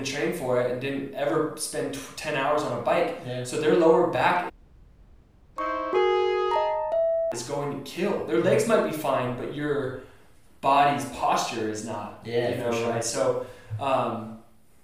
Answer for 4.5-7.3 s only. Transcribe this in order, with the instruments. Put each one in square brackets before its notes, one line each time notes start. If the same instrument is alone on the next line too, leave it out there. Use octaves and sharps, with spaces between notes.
[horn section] D#4 E4 C5 [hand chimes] C#6
[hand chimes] F#4 A#4 [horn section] G#4
[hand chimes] D#5 A5 A#5
E5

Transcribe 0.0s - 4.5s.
train for it and didn't ever spend t- 10 hours on a bike. Yeah. So their lower back